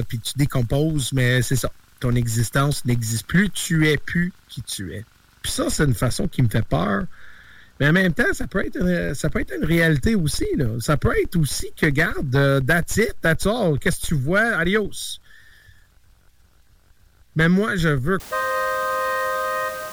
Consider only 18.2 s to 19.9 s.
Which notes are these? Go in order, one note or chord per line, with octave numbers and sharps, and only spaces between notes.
C5 D#5